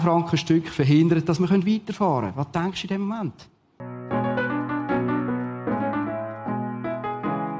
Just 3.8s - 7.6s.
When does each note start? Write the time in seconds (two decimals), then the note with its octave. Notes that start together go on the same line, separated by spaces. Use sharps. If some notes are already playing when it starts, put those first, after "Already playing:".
Already playing: B2 F#3
4.11 B2 G#3 C#5
4.24 C#5
4.37 B4
4.50 D4
4.69 D4
4.89 B2 F#3 C#4
5.08 D4
5.28 B3
5.67 A2 B3
5.71 G#3
5.80 C#4
5.93 D4
6.07 E4
6.46 B2 G#3
6.84 E4
7.04 G#4
7.23 C#3 E3 G#3 G#4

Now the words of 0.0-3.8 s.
Franken Stück verhindert, dass wir weiterfahren können. Was denkst du in dem Moment?